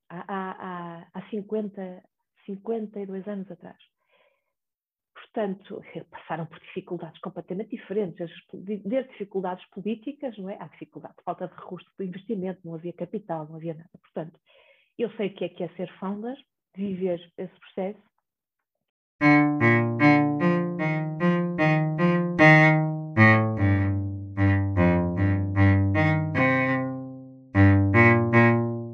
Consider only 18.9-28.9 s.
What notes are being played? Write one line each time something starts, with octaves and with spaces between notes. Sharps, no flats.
D3
A#2
D3
F3
D#3
F3
D#3
F3
D#3
A2
G2
G2
F2
G2
G2
D#3
C3
G2
A#2
A#2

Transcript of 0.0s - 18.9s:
Há, há, há 50, 52 anos atrás. Portanto, passaram por dificuldades completamente diferentes, desde dificuldades políticas, não é? Há dificuldade, falta de recurso de investimento, não havia capital, não havia nada. Portanto, eu sei o que é que é ser founder, viver esse processo,